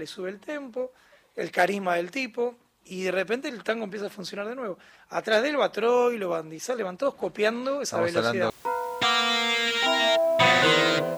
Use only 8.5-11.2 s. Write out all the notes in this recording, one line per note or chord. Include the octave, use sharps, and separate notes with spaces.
B4 F5 A#5
A#4 F5 F#5 D6 E6
C4 E4 G5
B2 F3 G3 B3 B5 D#6 E6 C#7
E2 D#3 E4 A#4 C5 F#6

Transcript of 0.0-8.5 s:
le sube el tempo, el carisma del tipo, y de repente el tango empieza a funcionar de nuevo. Atrás de él va Troilo, van Dizal, van todos copiando esa Estamos velocidad. hablando